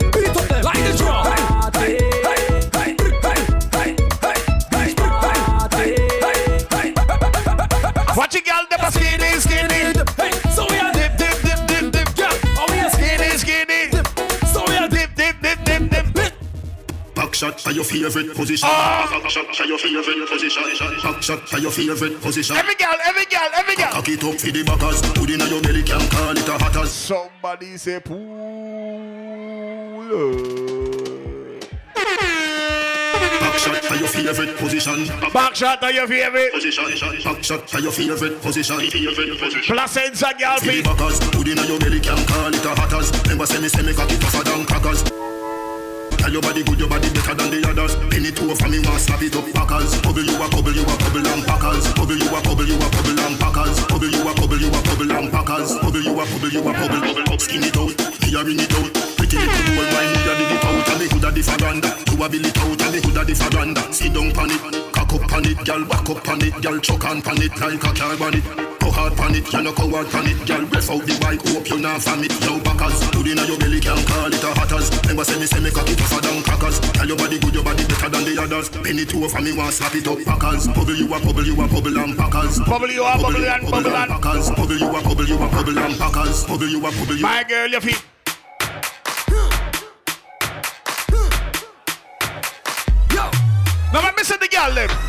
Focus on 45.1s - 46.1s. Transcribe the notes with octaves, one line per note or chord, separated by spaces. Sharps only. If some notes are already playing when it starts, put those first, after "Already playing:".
Already playing: E4 A4 C#5
G#5 A#5
A5 B5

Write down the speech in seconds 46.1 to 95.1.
Tell your body good, your body better than the others. Penny two for me, want slap it up packers. Bubble you a bubble, you a bubble and packers. Bubble you a bubble, you a bubble and packers. Bubble you a bubble, you a bubble and packers. Bubble you a bubble, you a bubble, bubble up, skin it out. Me a ring it out. Pretty little boy, wine a dig it out. And me hood a the faranda. You a bill it out, and me hood a the faranda. Sit down pan it, cock up pan it, girl back up pan it, girl chuck on pan it like a car bonnet. Go hard pan it, you no coward pan it, girl ref out the bike, hope you not farm it. Yo backers, put in your belly, can call it a hatters. Remember say me say me cock it tougher than crackers. Tell your body good, your body better than the others. Penny two for me, want slap it up packers. Bubble you a bubble, you a bubble and packers. Bubble you a bubble and bubble and. packers. Bubble you a bubble, you a bubble and packers. Bubble you a bubble, you. My girl, your feet. Girl them.